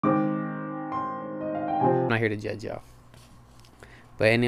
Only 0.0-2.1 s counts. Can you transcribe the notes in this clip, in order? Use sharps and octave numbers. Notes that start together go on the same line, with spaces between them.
D#3 G#3 C4 D6
C6
D#5
F5
G5
C3 F3 C4 G#5